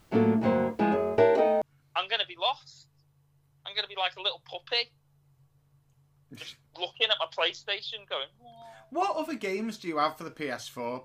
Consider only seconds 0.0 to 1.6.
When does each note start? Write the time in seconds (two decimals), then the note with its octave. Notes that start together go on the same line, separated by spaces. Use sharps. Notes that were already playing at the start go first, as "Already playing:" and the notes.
0.11 A2 F#3 A#3 D4 F4 A4
0.41 D2 G2 D3 F#3 A#3 C5
0.79 F3 G#3 B3 E4
0.92 F#2 G#4 C#5
1.18 D4 E4 G4 A#4 C#5 E5
1.37 B3 D#4 A4 D#5 F#5 G5